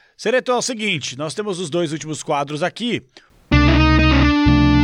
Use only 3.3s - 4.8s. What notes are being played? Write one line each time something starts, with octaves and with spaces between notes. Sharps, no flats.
C#2 C3 F3 A3 D4
E4
D#4
D#4
C#4
D4
C#2 C3 F3 A3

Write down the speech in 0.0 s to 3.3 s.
Sereto, é o seguinte, nós temos os dois últimos quadros aqui.